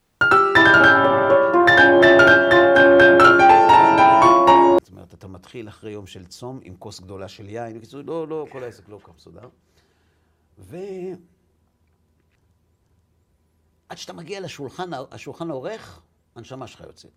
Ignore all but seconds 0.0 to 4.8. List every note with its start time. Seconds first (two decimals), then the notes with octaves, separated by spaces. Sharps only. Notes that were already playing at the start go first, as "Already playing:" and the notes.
0.21 F6
0.31 G4 E6
0.55 E4 A6
0.65 G6
0.74 F6
0.80 C#4 G6
1.04 D5
1.30 C#5
1.53 F4
1.67 A6
1.77 C#4 G6
2.02 E5 A6
2.19 F6
2.27 C#5 G6
2.51 F4 A6
2.75 C#4 G6
3.00 F5 G6
3.20 E6
3.24 C#5 F6
3.39 G5
3.49 A4 A5
3.69 A#5
3.73 E4 A5
3.98 E4 G5
4.22 F4 C#6
4.47 C#4 A#5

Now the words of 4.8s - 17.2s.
זאת אומרת, אתה מתחיל אחרי יום של צום עם כוס גדולה של יין. בקיצור, לא, לא, כל העסק לא כל כך מסודר. ו... עד שאתה מגיע לשולחן, השולחן העורך, הנשמה שלך יוצאת.